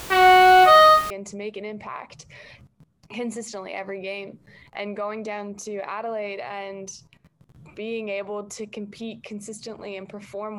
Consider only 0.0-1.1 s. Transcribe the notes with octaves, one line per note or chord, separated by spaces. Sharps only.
F#4
D#5